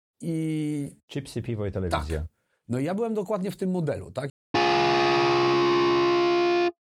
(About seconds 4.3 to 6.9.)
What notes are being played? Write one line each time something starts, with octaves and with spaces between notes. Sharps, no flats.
F4 G#4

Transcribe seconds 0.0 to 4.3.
i Chipsy, piwo i telewizja. Tak. No i ja byłem dokładnie w tym modelu, tak?